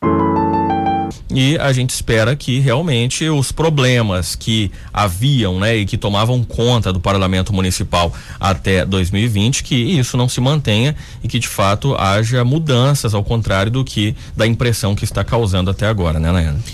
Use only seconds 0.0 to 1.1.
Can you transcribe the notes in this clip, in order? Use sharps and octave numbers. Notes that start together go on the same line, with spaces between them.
F#2 E3 A3 C6
B5
A5
A5
G5
G5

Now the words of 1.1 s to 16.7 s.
e a gente espera que realmente os problemas que haviam, né, e que tomavam conta do parlamento municipal até 2020, que isso não se mantenha e que de fato haja mudanças ao contrário do que da impressão que está causando até agora, né, Nayana?